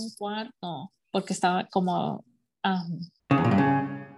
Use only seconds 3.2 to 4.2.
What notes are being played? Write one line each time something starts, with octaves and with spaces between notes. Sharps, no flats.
C#3
E2
A#2
G2
C#3